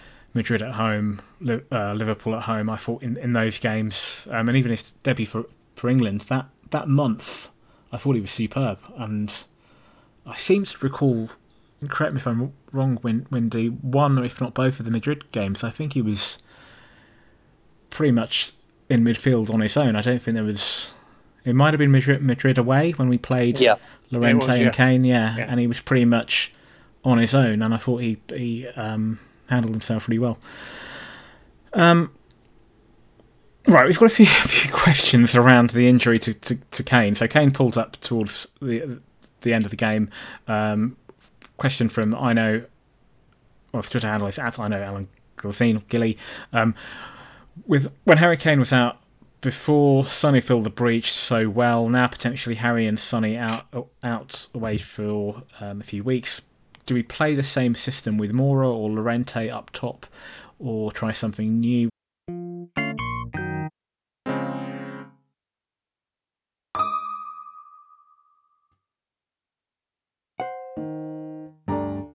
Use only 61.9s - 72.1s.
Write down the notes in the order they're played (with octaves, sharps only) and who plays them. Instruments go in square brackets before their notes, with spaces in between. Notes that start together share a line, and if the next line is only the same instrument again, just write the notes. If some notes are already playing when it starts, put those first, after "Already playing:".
[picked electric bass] F3
[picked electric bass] D3 A3 [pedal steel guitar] C#4 F4 F5
[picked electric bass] A#1 A#2 [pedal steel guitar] C6 C#6
[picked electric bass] F#2 F#3 [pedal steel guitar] D#3 G6
[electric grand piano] C#3 F3 G#3 C4
[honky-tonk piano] D6 D#6
[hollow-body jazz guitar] C5 F#5
[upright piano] D#3
[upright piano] D2 D5 A#5 [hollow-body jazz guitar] G2 A3